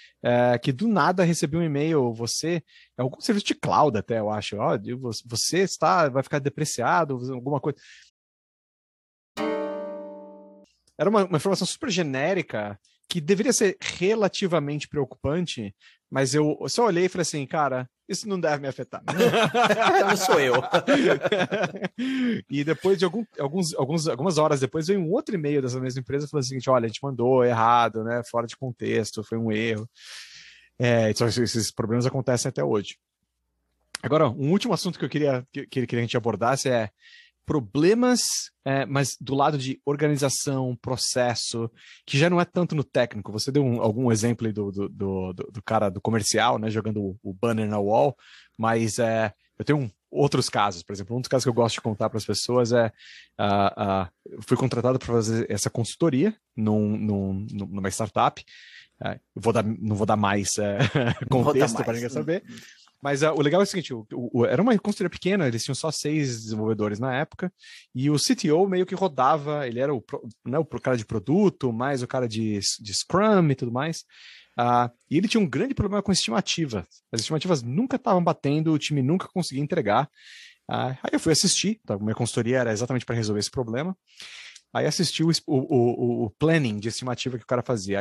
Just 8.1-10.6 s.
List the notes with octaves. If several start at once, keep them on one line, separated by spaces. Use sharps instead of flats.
G3 A3 D4 D#4 D5 D#5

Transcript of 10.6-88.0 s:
Era uma, uma informação super genérica que deveria ser relativamente preocupante, mas eu só olhei e falei assim, cara, isso não deve me afetar. não sou eu. e depois de algum, alguns, alguns, algumas horas depois, veio um outro e-mail dessa mesma empresa falando o seguinte: olha, a gente mandou errado, né? Fora de contexto, foi um erro. É, então, esses problemas acontecem até hoje. Agora, um último assunto que eu queria que, que a gente abordasse é problemas, é, mas do lado de organização, processo, que já não é tanto no técnico. Você deu um, algum exemplo aí do, do, do, do, cara do comercial, né, jogando o, o banner na wall, mas é, eu tenho um, outros casos, por exemplo, um dos casos que eu gosto de contar para as pessoas é uh, uh, fui contratado para fazer essa consultoria num, num, numa startup. Uh, vou dar, não vou dar mais uh, contexto para ninguém saber. Mas uh, o legal é o seguinte: o, o, era uma consultoria pequena, eles tinham só seis desenvolvedores na época, e o CTO meio que rodava, ele era o, né, o cara de produto, mais o cara de, de Scrum e tudo mais. Uh, e ele tinha um grande problema com estimativa. As estimativas nunca estavam batendo, o time nunca conseguia entregar. Uh, aí eu fui assistir, tá? minha consultoria era exatamente para resolver esse problema. Aí assisti o, o, o, planning de estimativa que o cara fazia.